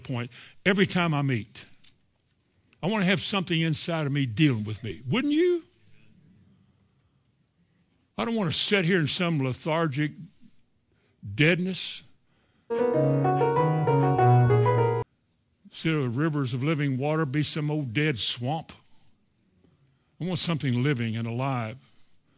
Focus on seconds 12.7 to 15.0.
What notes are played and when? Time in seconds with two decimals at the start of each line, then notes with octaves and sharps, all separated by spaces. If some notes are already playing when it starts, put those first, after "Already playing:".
Already playing: A#3
12.79 B3
12.93 C#3 D#4
13.24 F#4
13.41 A#4
13.56 D#3 B4
13.87 C#3 A#4
14.03 F#4
14.18 B2 F#4
14.50 A#2 G#4
14.66 B4
14.78 A#4